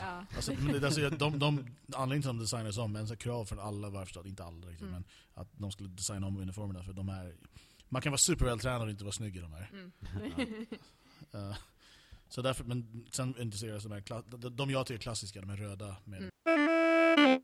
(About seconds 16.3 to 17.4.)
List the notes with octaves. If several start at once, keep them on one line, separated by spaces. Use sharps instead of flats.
E4
D4
E4
D4
C4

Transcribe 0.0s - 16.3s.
Ja. Alltså, men det, alltså, jag- de, de, anledningen till att de designades om, en krav från alla, jag förstått, inte alla riktigt, Mm. men att de skulle designa om uniformerna för de är man kan vara supervältränad och inte vara snygg i de här. Mm. Eh, så därför, men sen intresseras de här, kla- de, de jag tycker är klassiska, de är röda med Mm.